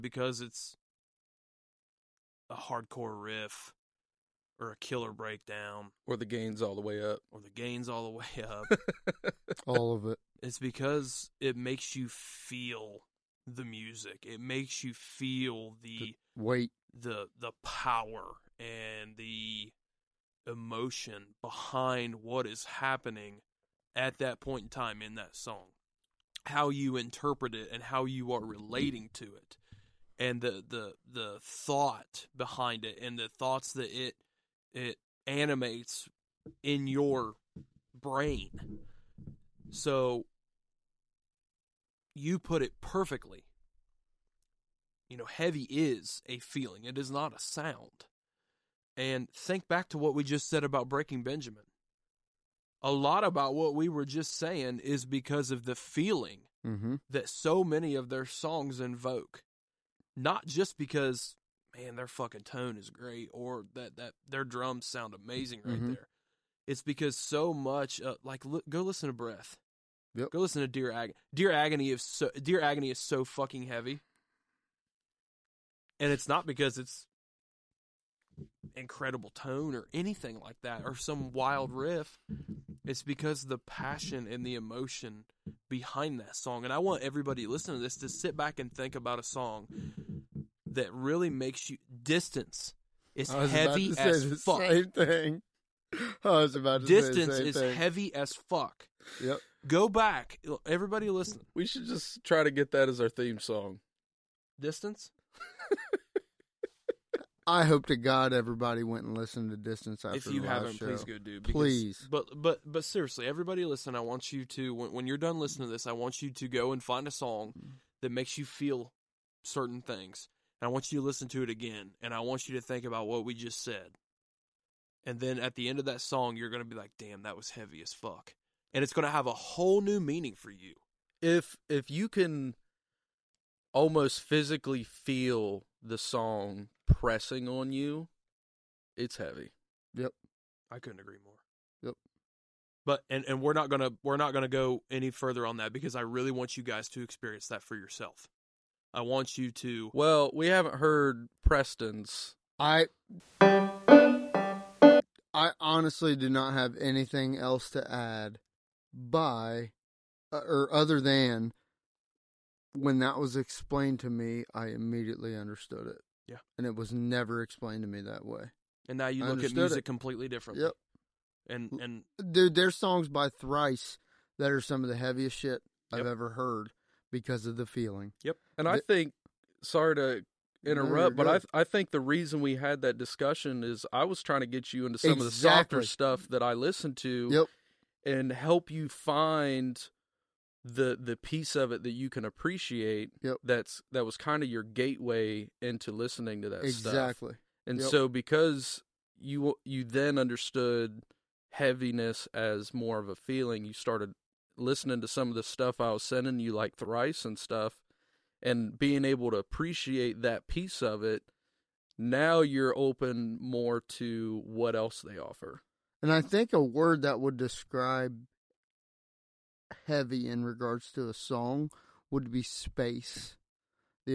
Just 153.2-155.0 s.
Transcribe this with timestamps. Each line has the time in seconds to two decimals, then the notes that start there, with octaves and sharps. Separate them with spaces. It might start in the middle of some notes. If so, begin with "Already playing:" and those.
153.41 G3
153.88 B3 D4
154.34 G3
154.82 B3 D4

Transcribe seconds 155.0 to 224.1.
I honestly do not have anything else to add by uh, or other than when that was explained to me, I immediately understood it. Yeah. And it was never explained to me that way. And now you I look at music it. completely differently. Yep. And and Dude, there's songs by Thrice that are some of the heaviest shit I've ever heard because of the feeling. Yep. And I think, sorry to interrupt, you're but I good. I think the reason we had that discussion is I was trying to get you into some of the softer stuff that I listen to Yep. and help you find the the piece of it that you can appreciate Yep. that's that was kind of your gateway into listening to that stuff. Exactly. And Yep. so because you you then understood heaviness as more of a feeling, you started listening to some of the stuff I was sending you like thrice and stuff and being able to appreciate that piece of it. Now you're open more to what else they offer. And I think a word that would describe heavy in regards to a song would be space. The